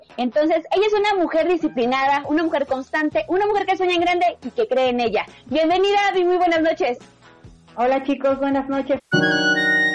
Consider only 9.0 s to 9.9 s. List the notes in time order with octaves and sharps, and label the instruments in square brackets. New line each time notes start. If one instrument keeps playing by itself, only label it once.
[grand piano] D#3 F#3 D4 F#4 [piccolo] F#6
[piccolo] G#6
F#6
A#6